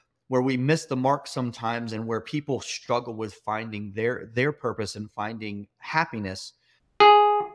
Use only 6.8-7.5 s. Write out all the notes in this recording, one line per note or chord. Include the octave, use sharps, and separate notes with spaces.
G#4